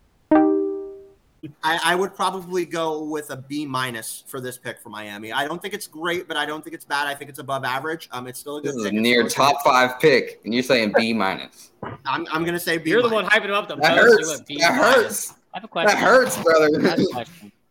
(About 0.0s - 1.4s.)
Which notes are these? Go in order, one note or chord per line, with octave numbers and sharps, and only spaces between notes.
D#4 G4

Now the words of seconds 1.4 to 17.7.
I, I would probably go with a B minus for this pick for Miami. I don't think it's great, but I don't think it's bad. I think it's above average. Um, it's still a good. This is a near top five pick, and you're saying B minus. I'm, I'm gonna say B. You're the one hyping him up the that most. Hurts. That hurts. I have a question. That hurts, brother.